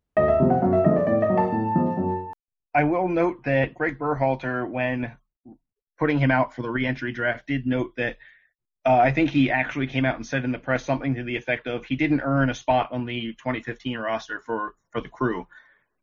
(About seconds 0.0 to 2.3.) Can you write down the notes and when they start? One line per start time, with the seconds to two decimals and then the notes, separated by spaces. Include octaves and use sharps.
0.17 D2 D#5
0.28 E5
0.40 C3 F3
0.50 F#5
0.62 F#2 F5
0.73 E5
0.84 D3 F3 G#3 D#5
0.96 D5
1.07 A2 D5
1.22 D#5
1.30 F#3 A#3
1.38 A5
1.52 A2
1.76 F3 G#3
1.97 F#2